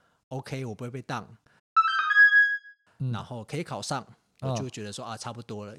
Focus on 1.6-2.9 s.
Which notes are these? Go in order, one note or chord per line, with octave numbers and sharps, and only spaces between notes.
E6
G6
D#6
G#6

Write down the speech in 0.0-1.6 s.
，OK，我不会被当。